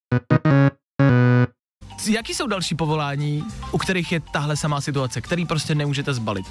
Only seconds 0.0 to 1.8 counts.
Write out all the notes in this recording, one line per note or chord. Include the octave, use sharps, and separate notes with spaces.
B2
B2 D#3
D#3
C#3
C#3
B2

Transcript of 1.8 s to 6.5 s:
jaký jsou další povolání, u kterých je tahle samá situace, který prostě nemůžete zbalit?